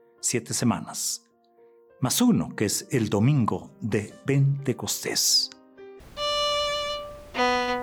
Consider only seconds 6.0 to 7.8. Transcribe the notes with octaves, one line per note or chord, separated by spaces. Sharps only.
D5
B3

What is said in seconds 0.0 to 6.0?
7 semanas, más uno que es el domingo de Pentecostés.